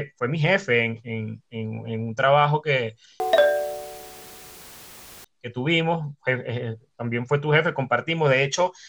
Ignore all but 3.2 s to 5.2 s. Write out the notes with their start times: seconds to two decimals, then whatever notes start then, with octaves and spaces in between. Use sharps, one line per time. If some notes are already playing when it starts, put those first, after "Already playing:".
Already playing: F#4 A4 F#5
3.33 E5
3.38 D5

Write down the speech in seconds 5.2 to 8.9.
tuvimos, eh, también fue tu jefe, compartimos, de hecho,